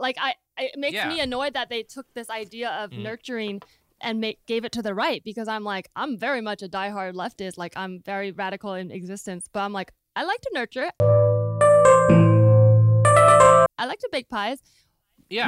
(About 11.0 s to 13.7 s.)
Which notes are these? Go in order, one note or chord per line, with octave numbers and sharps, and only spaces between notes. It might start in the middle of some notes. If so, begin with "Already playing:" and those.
Already playing: A2 E3 B4 D5
D5
C5
A2 E3
D5
E5
D5
C5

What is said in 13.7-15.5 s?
I like to bake pies. Yeah.